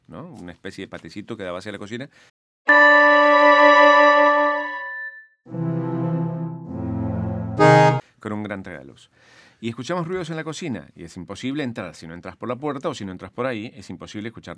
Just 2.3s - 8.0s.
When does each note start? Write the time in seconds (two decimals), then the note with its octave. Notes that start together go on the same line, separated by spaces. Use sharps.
2.69 D4 C#5 B5 A6
5.48 C3 E3 F3
6.67 F2 A2
7.59 C3 D#3 D#4 G#4